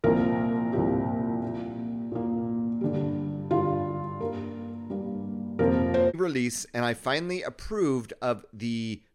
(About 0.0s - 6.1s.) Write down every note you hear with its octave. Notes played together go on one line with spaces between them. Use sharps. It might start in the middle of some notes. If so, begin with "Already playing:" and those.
C2 A#2 F3 A#3 A#4
C2 A#2 F3 A#3 G4
A#2 A#3
A#2 A#3
G2 D3 G3
G2 D3 G3 F4
G2 G3 A#3 A#4
G2 G3 A#3
F2 C3 F3 A#3 A#4
C5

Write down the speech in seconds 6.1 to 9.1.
release, and I finally approved of the